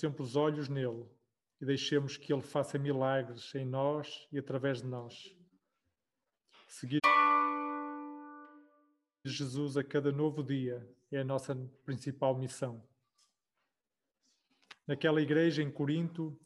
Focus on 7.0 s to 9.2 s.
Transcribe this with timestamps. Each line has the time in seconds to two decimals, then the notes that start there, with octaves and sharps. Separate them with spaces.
7.04 D4 B4 C#6